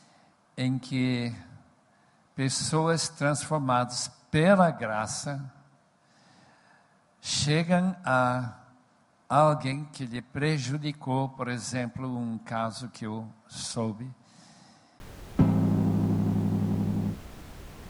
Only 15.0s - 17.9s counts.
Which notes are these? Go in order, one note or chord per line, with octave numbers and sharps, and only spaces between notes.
G#2 E3 G3 C4